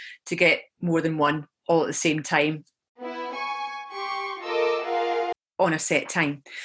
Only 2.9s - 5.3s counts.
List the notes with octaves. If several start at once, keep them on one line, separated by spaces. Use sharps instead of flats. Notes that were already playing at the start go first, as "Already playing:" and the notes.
B3 E4
G#5 C#6
G4 C6 C#6
F4 A4 A#4 D#5 D6 E6
F4 G#4 A#4 F5 F#5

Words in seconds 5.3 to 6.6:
on a set time.